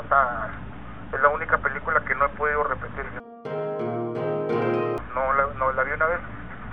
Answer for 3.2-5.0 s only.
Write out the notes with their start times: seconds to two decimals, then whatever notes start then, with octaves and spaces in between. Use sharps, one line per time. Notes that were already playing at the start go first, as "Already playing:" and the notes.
Already playing: A#3
3.45 D#3 G#3 C4 F5
3.79 A#2 A#3
4.15 D#3 G#3 C4
4.49 A#2 G#3 C4 A#4
4.62 C5
4.73 D#5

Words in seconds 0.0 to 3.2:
O sea, es la única película que no he podido repetir.